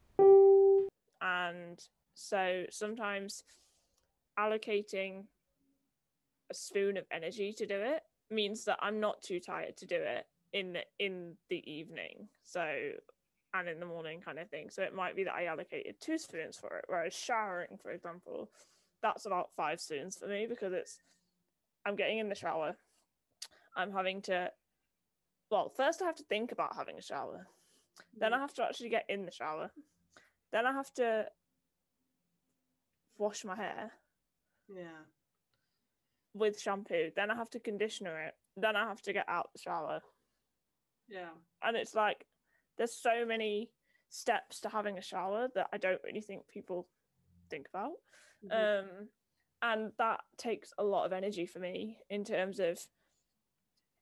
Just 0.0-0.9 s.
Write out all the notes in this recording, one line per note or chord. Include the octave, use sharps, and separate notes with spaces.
G4